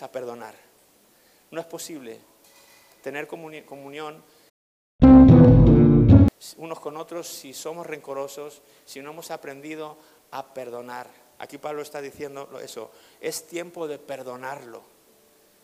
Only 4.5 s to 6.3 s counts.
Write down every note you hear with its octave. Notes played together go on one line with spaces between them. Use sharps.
C#2 C4
A#2 D#3 E3 B3
G1
A#2 D3
F#2 A2 B3 C#4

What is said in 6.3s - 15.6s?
unos con otros si somos rencorosos, si no hemos aprendido a perdonar. Aquí Pablo está diciendo eso, es tiempo de perdonarlo.